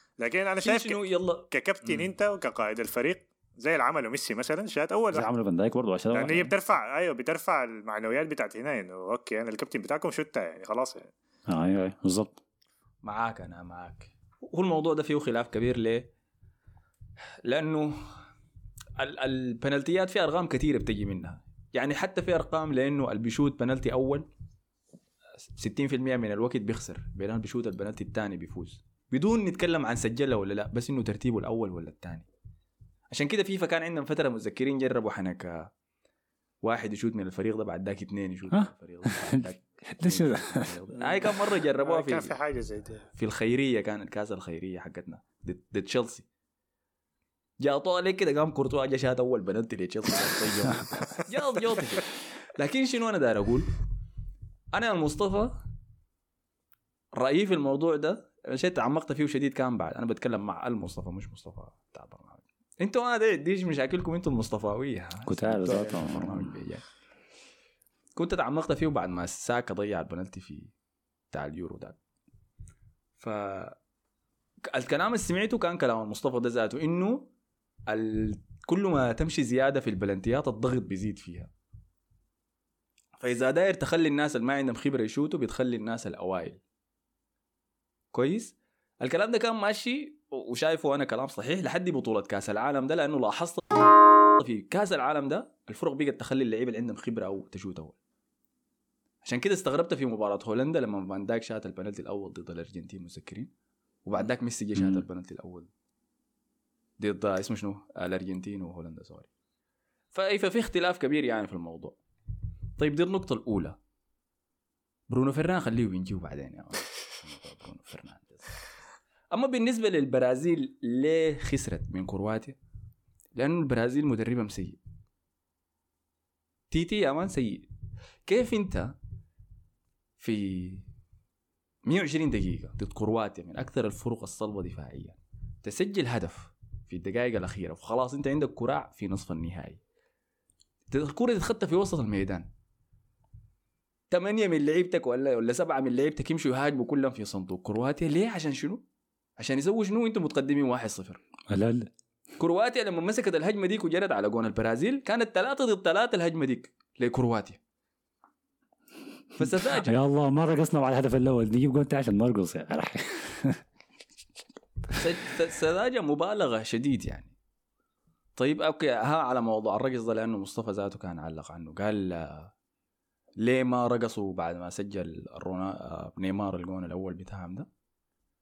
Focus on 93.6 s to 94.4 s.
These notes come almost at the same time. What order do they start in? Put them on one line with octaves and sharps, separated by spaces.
G#4 D#4 F4